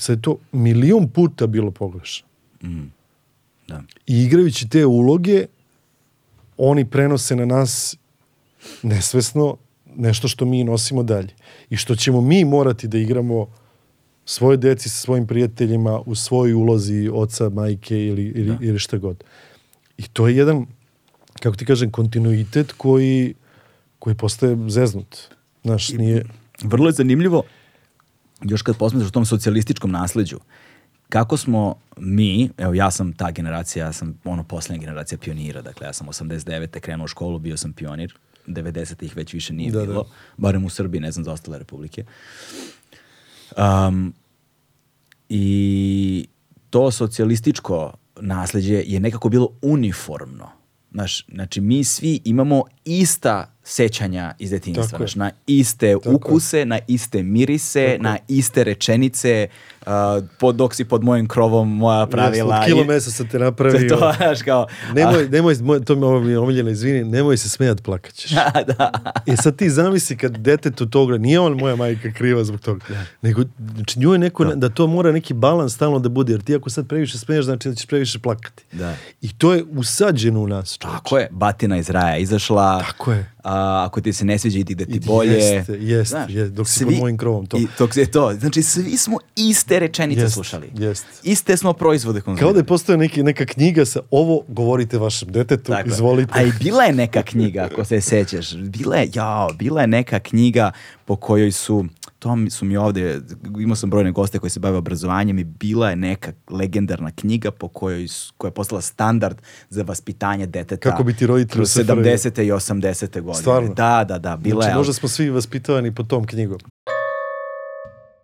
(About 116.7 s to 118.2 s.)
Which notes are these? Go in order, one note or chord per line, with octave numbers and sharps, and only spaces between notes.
C5 C#5 D#5 C#6 A6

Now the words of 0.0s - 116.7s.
Sad je to milion puta bilo pogrešno. Da. I igrajući te uloge, oni prenose na nas nesvesno nešto što mi nosimo dalje. I što ćemo mi morati da igramo svoje deci sa svojim prijateljima u svojoj ulozi oca, majke ili, ili, ili šta god. I to je jedan, kako ti kažem, kontinuitet koji, koji postaje zeznut. Znaš, nije... Vrlo je zanimljivo, još kad posmetraš o tom socijalističkom nasleđu, kako smo mi, evo ja sam ta generacija, ja sam ono poslednja generacija pionira, dakle ja sam 89. krenuo u školu, bio sam pionir, 90. ih već više nije Da, bilo, da. barem u Srbiji, ne znam za ostale republike. Um, I to socijalističko nasleđe je nekako bilo uniformno. Znaš, znači mi svi imamo ista sećanja iz detinjstva, Tako je. znaš, na iste Tako je. ukuse, na iste mirise, na iste rečenice, uh, pod, dok si pod mojim krovom, moja pravila. Od i- kilo mesa sam te To, napravio. to, znaš, kao... Nemoj, nemoj, moj, to mi je omiljeno, izvini, nemoj se smijat, plakaćeš. da. E sad ti zamisli kad detetu toga, nije on moja majka kriva zbog toga, nego znači nju je neko, da. to mora neki balans stalno da bude, jer ti ako sad previše smeješ, znači da ćeš previše plakati. Da. I to je usađeno u nas. čoveče. Tako je, batina iz raja izašla. Tako je. A, ako ti se ne sviđa, idi da ti bolje. jeste, jeste, jeste, dok si pod mojim krovom, to. I, dok je to. Znači, svi smo iste rečenice Jeste, slušali. jeste. Iste smo proizvode konzumirali. Kao da je postoja neki, neka knjiga sa ovo govorite vašem detetu, Tako je. izvolite. A i bila je neka knjiga, ako se sećaš. Bila je, jao, bila je neka knjiga po kojoj su, to su mi ovde, imao sam brojne goste koji se bave obrazovanjem i bila je neka legendarna knjiga po kojoj, koja je postala standard za vaspitanje deteta. Kako biti roditelj u kroz SFRJ. 70. i 80. godine. Stvarno? Da, da, da. Bila znači, je, možda smo svi vaspitavani po tom knjigom.